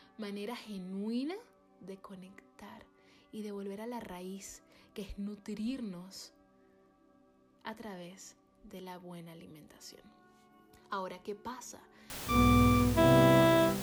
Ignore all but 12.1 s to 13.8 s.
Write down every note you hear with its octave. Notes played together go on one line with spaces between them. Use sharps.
B1 G#2 B3 D6
C3 G3 B3 E4